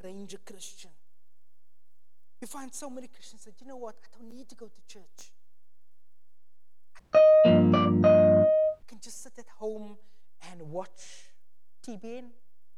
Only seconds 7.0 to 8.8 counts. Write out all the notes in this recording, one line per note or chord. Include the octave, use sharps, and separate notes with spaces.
D#5
G2 F3 A#3
D5
D#5